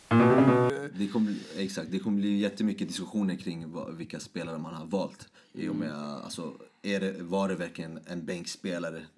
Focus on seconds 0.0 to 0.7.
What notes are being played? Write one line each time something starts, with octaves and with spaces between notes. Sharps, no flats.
A#2
B2
C3
C#3
B2